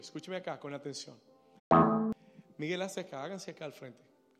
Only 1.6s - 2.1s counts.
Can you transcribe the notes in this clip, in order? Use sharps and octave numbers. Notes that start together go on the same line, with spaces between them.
E2 A3